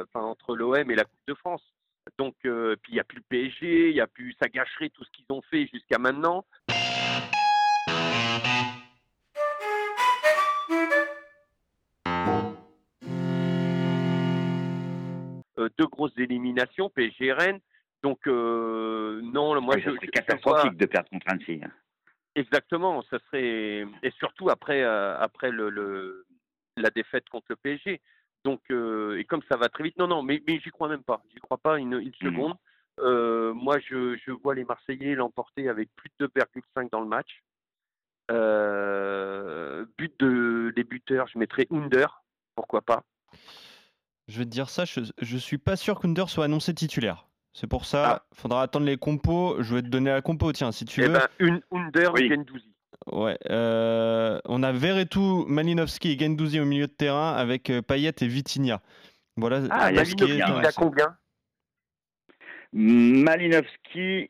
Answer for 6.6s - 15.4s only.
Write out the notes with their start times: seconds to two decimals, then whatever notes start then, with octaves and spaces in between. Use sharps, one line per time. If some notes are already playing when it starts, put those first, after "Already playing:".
6.69 B1 F5
7.34 G#5
7.88 E2
8.11 A#2
8.45 B2
9.37 D5
9.60 G#4
9.97 B5
10.23 D#5
10.36 D6
10.69 E4
10.90 D5
12.06 F2
12.25 A2 G#3 D#4 G4 A#4 F#5
13.06 C3 F3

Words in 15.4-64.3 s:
Euh, deux grosses éliminations, PSG et Rennes. Donc, euh, non, moi, Ouais, je, je- catastrophique vois- de perdre contre Annecy. hein. exactement, ça serait, et surtout après, après le, le, la défaite contre le PSG. Donc, et comme ça va très vite, non, non, mais, mais j'y crois même pas, j'y crois pas une, une Mhm. seconde. Moi, je, je vois les Marseillais l'emporter avec plus de 2,5 dans le match. Euh, but de des buteurs, je mettrais Under, pourquoi pas. Je vais te dire ça, je, je suis pas sûr qu'Under soit annoncé titulaire. C'est pour ça, Ah. faudra attendre les compos. Je vais te donner la compo, tiens, si tu Eh veux. ben, une Under Oui. et Gendouzi. Ouais, euh, on a Verretou, Malinowski et Gendouzi au milieu de terrain avec euh, Payet et Vitinha. Voilà. Ah, il y Il a combien? Malinowski